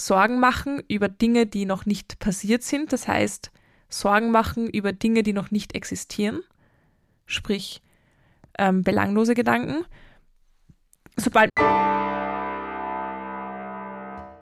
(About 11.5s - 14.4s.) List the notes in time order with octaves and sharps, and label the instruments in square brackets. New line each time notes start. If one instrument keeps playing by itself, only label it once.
[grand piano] C2 D4 A4 A5 D6 B6